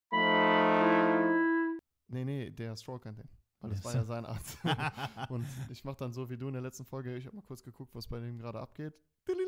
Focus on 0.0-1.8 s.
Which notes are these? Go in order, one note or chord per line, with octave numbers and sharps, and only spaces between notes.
F3 A3 D#4 B5
E4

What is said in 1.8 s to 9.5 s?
Nee, nee, der Stroll kennt den. Weil das war ja sein Arzt. und ich mach dann so wie du in der letzten Folge. Ich habe mal kurz geguckt, was bei dem gerade abgeht.